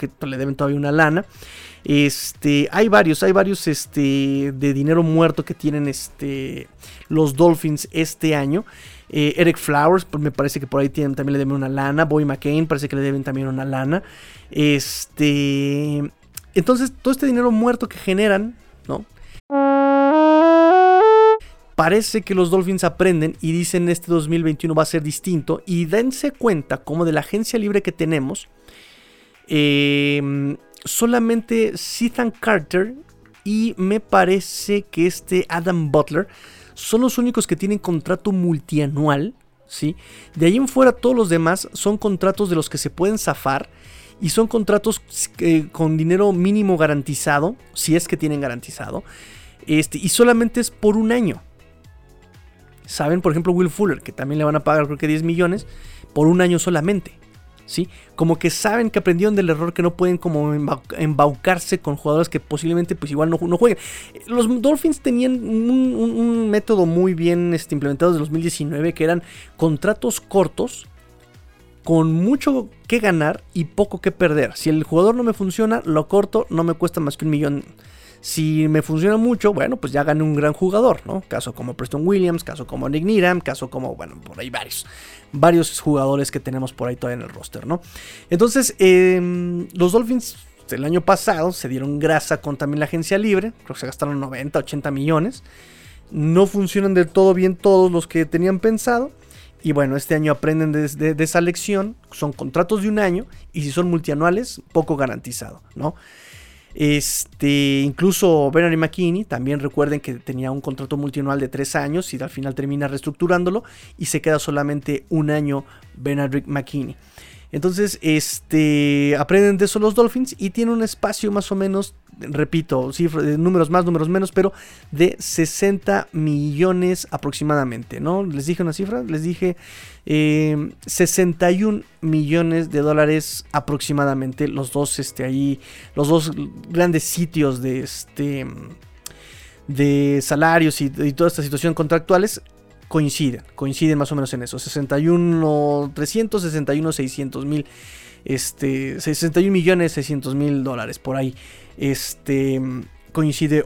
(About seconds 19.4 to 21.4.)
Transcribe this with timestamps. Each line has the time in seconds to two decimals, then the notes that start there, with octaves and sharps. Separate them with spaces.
19.53 C#4
20.11 D#4
20.41 E4
20.71 F#4
21.01 A4